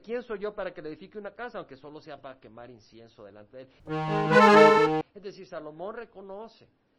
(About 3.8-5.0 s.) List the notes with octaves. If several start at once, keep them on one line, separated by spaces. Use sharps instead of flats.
D#3
G#3
G#3 B4
A4
G#4
D#3 A4
D#3